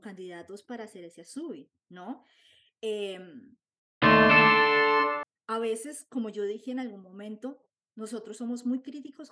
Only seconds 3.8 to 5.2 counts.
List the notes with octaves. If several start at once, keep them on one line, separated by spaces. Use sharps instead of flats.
D#2 A3 D5 C6
D4 A4